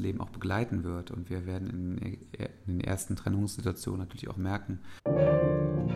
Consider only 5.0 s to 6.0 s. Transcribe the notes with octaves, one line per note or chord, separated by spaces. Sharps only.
D#2 D3 F3 D5
C#5
C5 D5
D#2 D3 F3
A#2 F3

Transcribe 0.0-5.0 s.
Leben auch begleiten wird. Und wir werden in, in den ersten Trennungssituationen natürlich auch merken,